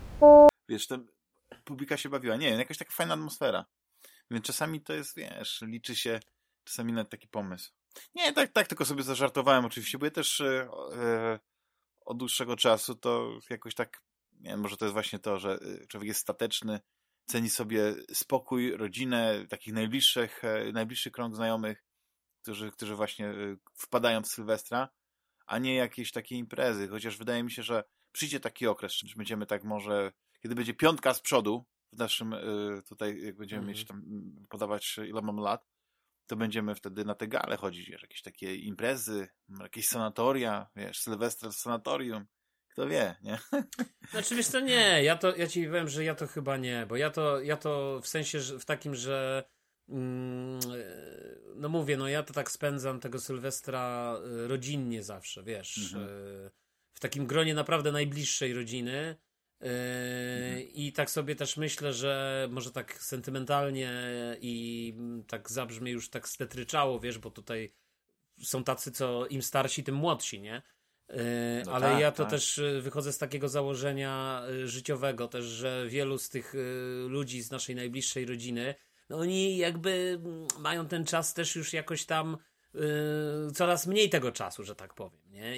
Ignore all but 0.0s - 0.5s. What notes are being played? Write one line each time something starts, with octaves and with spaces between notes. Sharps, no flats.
D4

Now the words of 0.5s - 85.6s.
wiesz, tam publika się bawiła. Nie wiem, jakaś taka fajna atmosfera. Więc czasami to jest, wiesz, liczy się czasami nawet taki pomysł. Nie, tak, tak tylko sobie zażartowałem oczywiście, bo ja też e, e, od dłuższego czasu to jakoś tak, nie wiem, może to jest właśnie to, że e, człowiek jest stateczny, ceni sobie spokój, rodzinę, takich najbliższych, e, najbliższy krąg znajomych, którzy, którzy właśnie wpadają w Sylwestra, a nie jakieś takie imprezy, chociaż wydaje mi się, że przyjdzie taki okres, że będziemy tak może, kiedy będzie piątka z przodu, w naszym, e, tutaj jak będziemy Mhm. mieć tam mm, podawać ile mam lat, to będziemy wtedy na te gale chodzić, wiesz, jakieś takie imprezy, jakieś sanatoria, wiesz, Sylwester w sanatorium, kto wie, nie? Znaczy wiesz co, nie, ja to, ja ci powiem, że ja to chyba nie, bo ja to, ja to w sensie, że, w takim, że mm, e, no mówię, no ja to tak spędzam tego Sylwestra e, rodzinnie zawsze, wiesz, Mhm. e, w takim gronie naprawdę najbliższej rodziny e, Mhm. i tak sobie też myślę, że może tak sentymentalnie i tak zabrzmi już tak stetryczało, wiesz, bo tutaj są tacy, co im starsi, tym młodsi, nie? E, No ale tak, ja to tak. też e, wychodzę z takiego założenia życiowego też, że wielu z tych ludzi z naszej najbliższej rodziny, no oni jakby mają ten czas też już jakoś tam e, coraz mniej tego czasu, że tak powiem, nie?